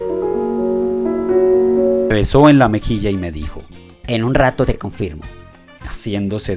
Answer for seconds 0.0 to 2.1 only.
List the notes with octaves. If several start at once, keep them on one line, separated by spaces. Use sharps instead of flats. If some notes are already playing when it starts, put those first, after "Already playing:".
Already playing: F#3 A#4
E4
G#4
A#3
F#3
A#3
E4
C#4 F#4
A#3
C#4